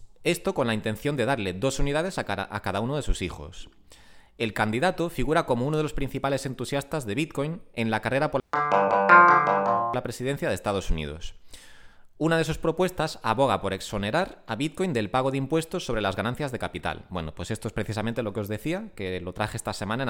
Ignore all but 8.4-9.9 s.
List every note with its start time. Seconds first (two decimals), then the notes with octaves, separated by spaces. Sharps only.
8.53 D3
8.72 G2
8.91 G2
9.09 F3
9.28 D3
9.47 G2
9.66 A#2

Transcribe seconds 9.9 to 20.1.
la presidencia de Estados Unidos. Una de sus propuestas aboga por exonerar a Bitcoin del pago de impuestos sobre las ganancias de capital. Bueno, pues esto es precisamente lo que os decía, que lo traje esta semana en